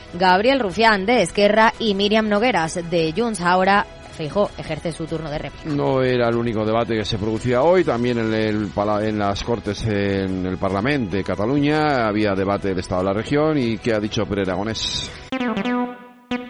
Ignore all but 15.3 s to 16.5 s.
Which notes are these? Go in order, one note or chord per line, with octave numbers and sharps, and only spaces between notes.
C4
B3
A3
G3
B3
B3